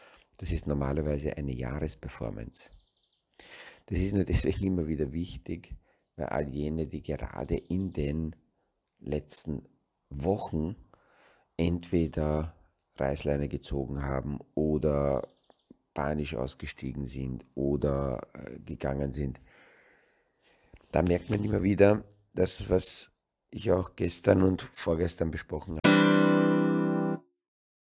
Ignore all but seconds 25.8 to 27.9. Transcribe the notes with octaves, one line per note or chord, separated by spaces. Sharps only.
E3 G3 C4 D4 B4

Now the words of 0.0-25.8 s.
Das ist normalerweise eine Jahresperformance. Das ist nur deswegen immer wieder wichtig, weil all jene, die gerade in den letzten Wochen entweder Reißleine gezogen haben oder panisch ausgestiegen sind oder äh, gegangen sind. Da merkt man immer wieder, dass was ich auch gestern und vorgestern besprochen